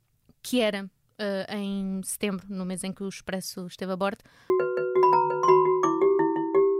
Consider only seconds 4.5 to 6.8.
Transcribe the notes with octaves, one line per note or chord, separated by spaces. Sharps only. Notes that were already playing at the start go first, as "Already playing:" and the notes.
Already playing: F#4
B4
B4
F#4
B5
B4 A#5
B4
C6
F#4 B5
F#4
E4 D6
G4
E4
E4
G4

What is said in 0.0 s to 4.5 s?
que era uh, em setembro, no mês em que o Expresso esteve a bordo,